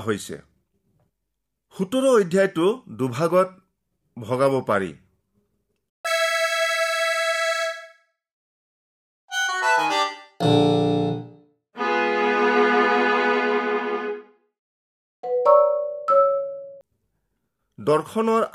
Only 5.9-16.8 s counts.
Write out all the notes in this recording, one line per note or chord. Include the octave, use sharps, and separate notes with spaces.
E5 G#6 B6 C#7
F#5 G5
F#4
B4 E5 A5
D#3 G#5
D4 G4
A#1 D3
G#3 B3 F4 G#4
B4 F#5
C#5 D5 A#5 C#6 E6
C#5 E6